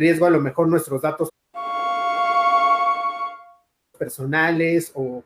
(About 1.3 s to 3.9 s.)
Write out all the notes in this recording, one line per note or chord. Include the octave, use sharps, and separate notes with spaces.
F5 C#6